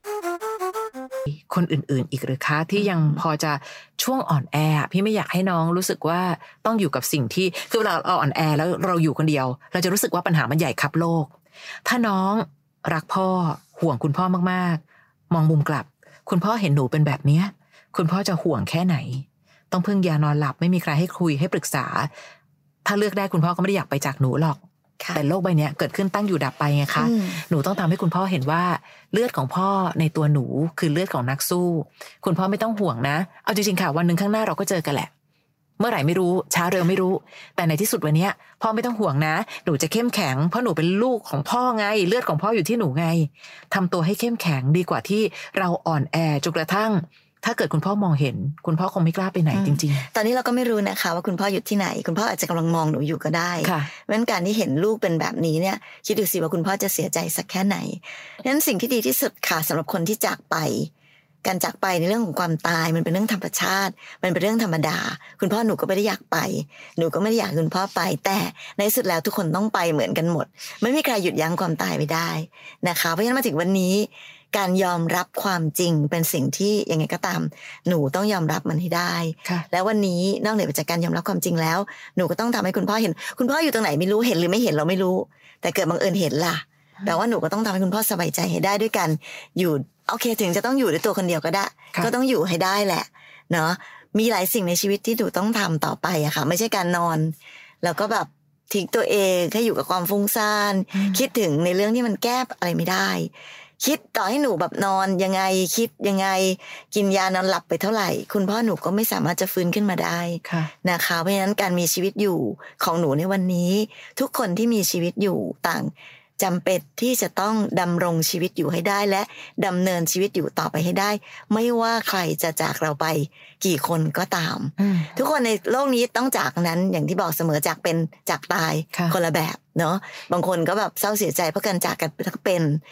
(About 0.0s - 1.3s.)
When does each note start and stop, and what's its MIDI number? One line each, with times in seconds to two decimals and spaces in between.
0.05 0.19 68
0.22 0.35 65
0.40 0.56 69
0.59 0.69 66
0.74 0.87 69
0.94 1.05 60
1.10 1.24 72